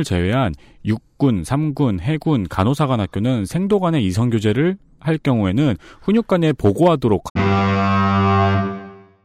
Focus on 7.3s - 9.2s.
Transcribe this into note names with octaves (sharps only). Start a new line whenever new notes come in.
G2 G3